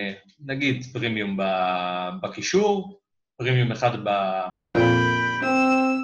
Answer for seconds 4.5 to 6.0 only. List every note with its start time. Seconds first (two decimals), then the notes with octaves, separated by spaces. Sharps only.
4.75 F2 A#2 G5 B5
5.42 C4 E6